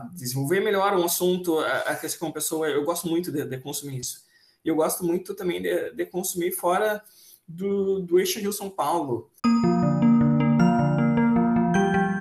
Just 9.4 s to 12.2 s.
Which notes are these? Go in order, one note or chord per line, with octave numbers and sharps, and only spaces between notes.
A#3 D#6
F3
D3
A#3
D3
A#3
F3 F6
D3
A#3
A#3
F3
F3
G3 G6
G3